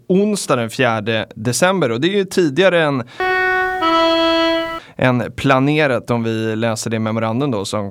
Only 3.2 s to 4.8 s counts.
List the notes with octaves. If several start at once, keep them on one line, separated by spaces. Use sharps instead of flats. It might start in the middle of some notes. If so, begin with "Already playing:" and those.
Already playing: F#4
E4